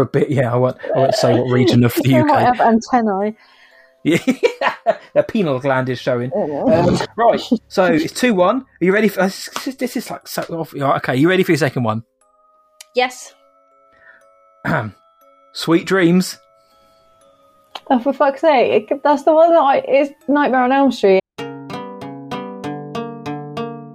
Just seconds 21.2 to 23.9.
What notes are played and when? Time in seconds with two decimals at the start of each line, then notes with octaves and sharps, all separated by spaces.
21.38 C#3 A#4
21.70 G3 B3
22.01 C#3
22.31 G3 B3
22.64 D3
22.95 A#3
23.26 D3
23.57 A#3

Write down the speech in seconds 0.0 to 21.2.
a bit. Yeah, I won't. I won't say what region of the UK. they might have antennae. Yeah, their pineal gland is showing. Um, right, so it's two one. Are you ready for this? is- This is like so off. yeah, Okay, you ready for your second one? Yes. Sweet dreams. Oh, for fuck's sake! It, that's the one that I, it's Nightmare on Elm Street,